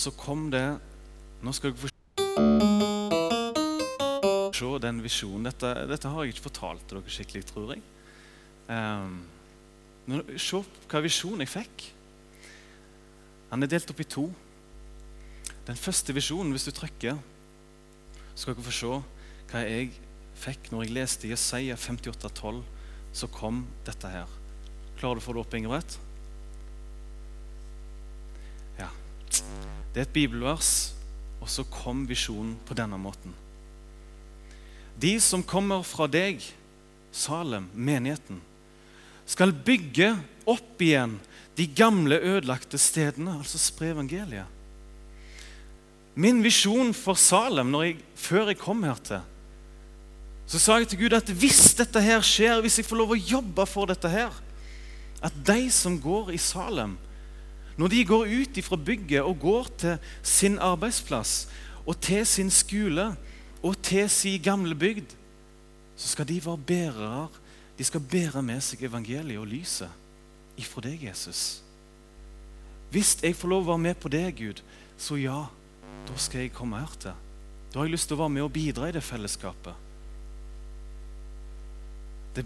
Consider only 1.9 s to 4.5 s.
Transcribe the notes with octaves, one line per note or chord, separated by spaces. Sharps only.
G4
D2
G#3
G#3
E3
A#3
D#4
C5
C#4
G3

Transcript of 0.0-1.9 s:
så kom det Nå skal dere få